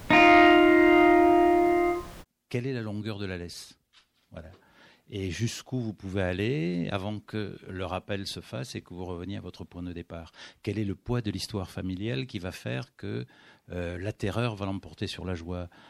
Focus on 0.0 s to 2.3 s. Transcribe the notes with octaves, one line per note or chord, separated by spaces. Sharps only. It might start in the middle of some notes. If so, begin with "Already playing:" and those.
D#4 F4